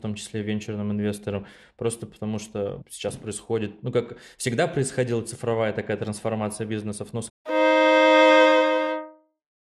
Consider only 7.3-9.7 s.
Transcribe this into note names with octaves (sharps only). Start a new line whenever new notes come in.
D#4 C5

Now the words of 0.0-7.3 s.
том числе венчурным инвесторам, просто потому что сейчас происходит, ну как всегда происходила цифровая такая трансформация бизнесов, но с